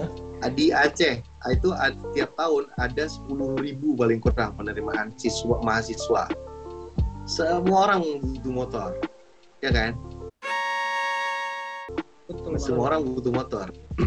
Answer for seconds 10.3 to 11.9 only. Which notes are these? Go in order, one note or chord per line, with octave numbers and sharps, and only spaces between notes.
C#5 A#5